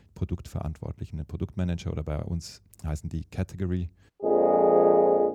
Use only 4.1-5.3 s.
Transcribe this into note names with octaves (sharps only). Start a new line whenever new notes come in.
A#1 F2 G#3 G#4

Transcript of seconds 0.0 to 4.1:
Produktverantwortlichen, Produktmanager oder bei uns heißen die Category